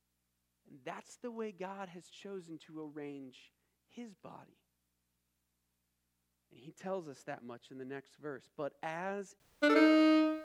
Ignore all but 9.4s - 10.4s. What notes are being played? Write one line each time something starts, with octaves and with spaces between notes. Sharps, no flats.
D4
A4
D#4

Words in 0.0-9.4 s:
And that's the way God has chosen to arrange his body. And he tells us that much in the next verse. But as